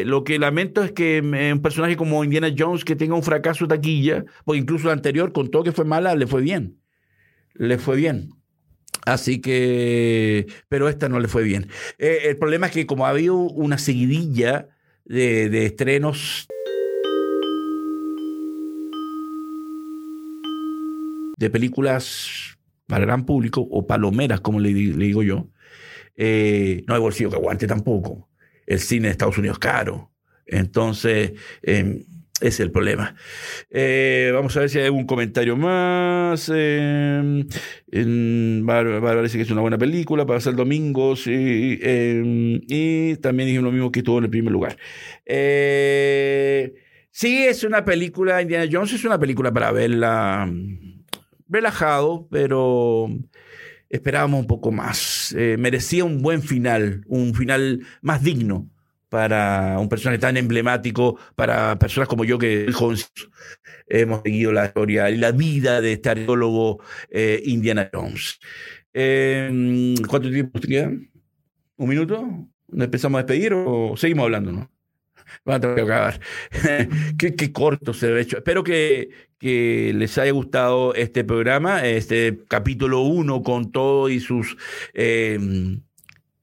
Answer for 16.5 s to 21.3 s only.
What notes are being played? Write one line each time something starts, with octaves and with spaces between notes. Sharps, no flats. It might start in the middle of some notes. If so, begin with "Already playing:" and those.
Already playing: A4 C5
G4 A#4
D#4 G4
D#4
D#4
D#4
D#4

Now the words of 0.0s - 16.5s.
lo que lamento es que un personaje como Indiana Jones que tenga un fracaso taquilla, porque incluso la anterior, con todo que fue mala, le fue bien. Le fue bien. Así que, pero esta no le fue bien. Eh, el problema es que como ha habido una seguidilla de, estrenos